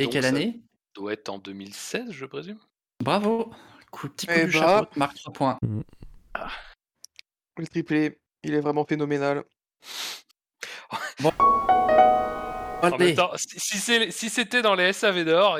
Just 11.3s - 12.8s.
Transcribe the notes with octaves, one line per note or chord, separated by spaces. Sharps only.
C#6
F#5
D#5
F#5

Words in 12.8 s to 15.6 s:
En allez, même temps, si, c'était dans les SAV d'or,